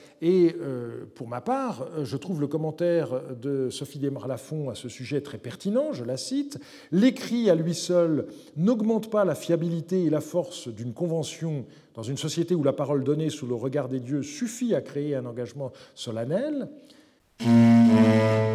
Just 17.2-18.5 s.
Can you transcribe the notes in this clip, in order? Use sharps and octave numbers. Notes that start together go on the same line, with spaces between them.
A#2
A2